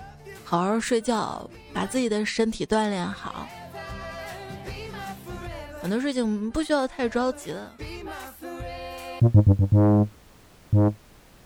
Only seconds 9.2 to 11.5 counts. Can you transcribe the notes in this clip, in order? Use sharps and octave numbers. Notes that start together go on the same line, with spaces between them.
A#2
G#2
G2
G2
G#2
G#2